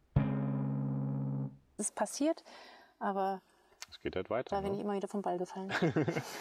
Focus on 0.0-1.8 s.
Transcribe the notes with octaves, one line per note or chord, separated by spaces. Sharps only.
C#3 G#3 C4